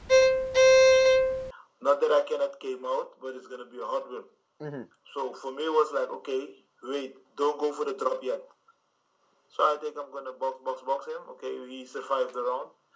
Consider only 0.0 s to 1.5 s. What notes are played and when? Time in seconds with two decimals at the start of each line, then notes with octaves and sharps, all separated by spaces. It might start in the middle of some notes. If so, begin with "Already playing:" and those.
0.10 C5
0.55 C5